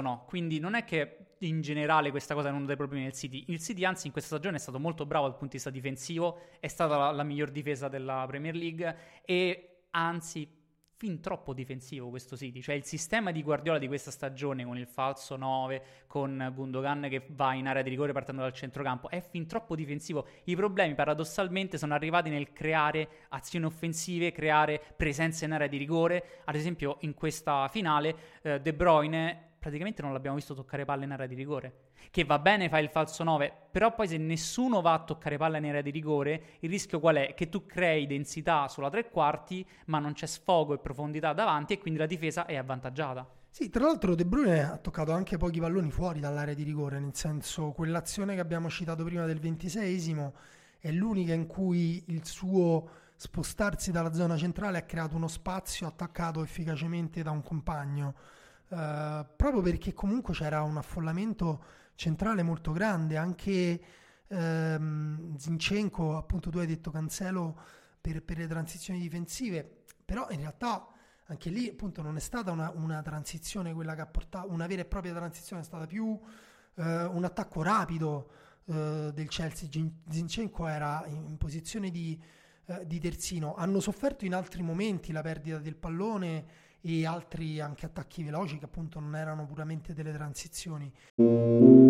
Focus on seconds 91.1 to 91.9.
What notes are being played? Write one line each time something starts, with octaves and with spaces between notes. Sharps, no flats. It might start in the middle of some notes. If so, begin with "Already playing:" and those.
A#2
C3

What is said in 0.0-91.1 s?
no, quindi non è che in generale questa cosa è uno dei problemi del City, il City anzi in questa stagione è stato molto bravo dal punto di vista difensivo, è stata la, la miglior difesa della Premier League e anzi fin troppo difensivo questo City, cioè il sistema di Guardiola di questa stagione con il falso 9, con Gundogan che va in area di rigore partendo dal centrocampo, è fin troppo difensivo. I problemi paradossalmente sono arrivati nel creare azioni offensive, creare presenza in area di rigore, ad esempio in questa finale eh, De Bruyne praticamente non l'abbiamo visto toccare palla in area di rigore. Che va bene, fa il falso 9, però poi se nessuno va a toccare palla in area di rigore, il rischio qual è? Che tu crei densità sulla tre quarti, ma non c'è sfogo e profondità davanti e quindi la difesa è avvantaggiata. Sì, tra l'altro De Bruyne ha toccato anche pochi palloni fuori dall'area di rigore, nel senso quell'azione che abbiamo citato prima del 26esimo è l'unica in cui il suo spostarsi dalla zona centrale ha creato uno spazio attaccato efficacemente da un compagno eh, proprio perché comunque c'era un affollamento centrale molto grande, anche ehm, Zinchenko, appunto tu hai detto Cancelo per, per, le transizioni difensive, però in realtà anche lì appunto non è stata una, una transizione quella che ha portato, una vera e propria transizione, è stata più eh, un attacco rapido eh, del Chelsea, Zinchenko era in, posizione di, eh, di terzino, hanno sofferto in altri momenti la perdita del pallone e altri anche attacchi veloci che appunto non erano puramente delle transizioni.